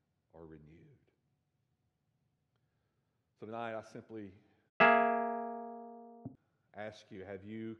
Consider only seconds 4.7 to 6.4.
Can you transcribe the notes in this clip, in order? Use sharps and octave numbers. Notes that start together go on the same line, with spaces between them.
A#3 G#4 E5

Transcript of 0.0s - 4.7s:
are renewed. So tonight, I simply